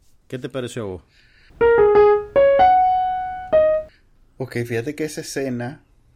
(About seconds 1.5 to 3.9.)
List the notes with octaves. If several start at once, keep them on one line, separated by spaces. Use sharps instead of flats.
A#4
G#4
G#4
C#5
F#5
D#5